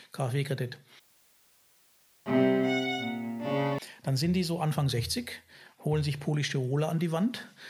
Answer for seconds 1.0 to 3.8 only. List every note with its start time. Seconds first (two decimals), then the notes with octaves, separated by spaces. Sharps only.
2.26 C3 G3
2.65 F#5
2.98 A#2
3.41 C#3 D4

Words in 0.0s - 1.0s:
KfW-Kredit.